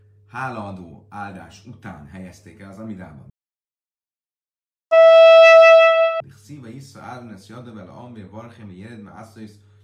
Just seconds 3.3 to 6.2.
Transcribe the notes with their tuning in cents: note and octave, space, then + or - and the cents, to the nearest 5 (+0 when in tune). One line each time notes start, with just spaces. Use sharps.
E5 -10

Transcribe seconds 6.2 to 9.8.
Dich szíve issza áldnes jadevel a ambér varchem jeledme asszois